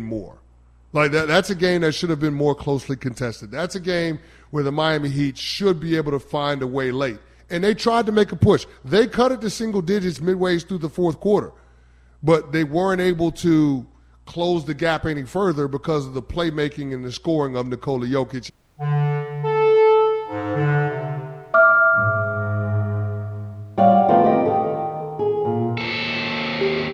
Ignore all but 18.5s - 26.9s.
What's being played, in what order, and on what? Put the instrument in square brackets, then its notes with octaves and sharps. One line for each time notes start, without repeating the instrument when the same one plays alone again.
[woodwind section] D3
A4
G#2
D3
C3
[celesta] E5 D6 F6
[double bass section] G#2
[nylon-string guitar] G3 C#5 D5 F5 F#5
D#3 F3 A3 B3 C4 F4
G4 D#5
D#3 A4
G#4
A#2
[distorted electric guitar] D#2 A4
[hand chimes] G4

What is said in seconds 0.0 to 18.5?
more. Like that, that's a game that should have been more closely contested. That's a game where the Miami Heat should be able to find a way late. And they tried to make a push. They cut it to single digits midways through the fourth quarter, but they weren't able to close the gap any further because of the playmaking and the scoring of Nikola Jokic,